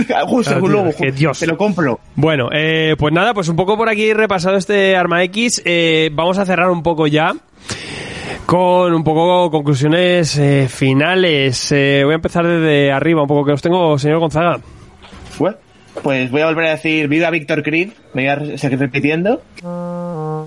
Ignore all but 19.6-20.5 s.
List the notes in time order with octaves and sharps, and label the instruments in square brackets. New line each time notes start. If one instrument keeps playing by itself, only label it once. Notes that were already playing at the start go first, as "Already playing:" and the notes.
[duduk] F3
D#3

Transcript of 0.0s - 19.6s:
Justo, tío, luego, que Dios. te lo compro. Bueno, eh, pues nada, pues un poco por aquí repasado este Arma X. Eh, vamos a cerrar un poco ya con un poco conclusiones eh, finales. Eh, voy a empezar desde arriba, un poco que os tengo, señor Gonzaga. Pues voy a volver a decir viva Víctor Creed, me voy a seguir repitiendo,